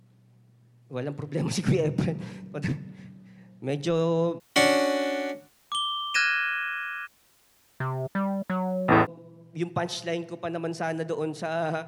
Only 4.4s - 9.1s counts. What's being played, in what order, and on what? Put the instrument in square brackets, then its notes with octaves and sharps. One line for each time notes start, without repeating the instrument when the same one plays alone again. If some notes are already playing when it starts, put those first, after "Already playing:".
[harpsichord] C#4 D4 F#4 F#5
[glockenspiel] D6 G7
F6 F#6 G#6 A#6 D#7 E7
[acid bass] C3
G3
F#3
[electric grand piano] A1 E2 A2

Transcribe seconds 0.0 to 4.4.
Walang problema si Kuya Efren. Medyo